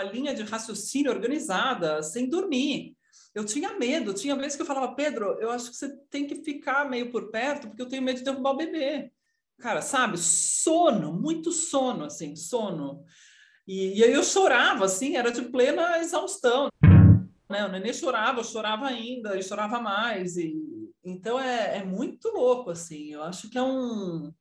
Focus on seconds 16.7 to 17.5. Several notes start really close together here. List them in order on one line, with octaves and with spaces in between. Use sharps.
D3 F#2 D#3 A2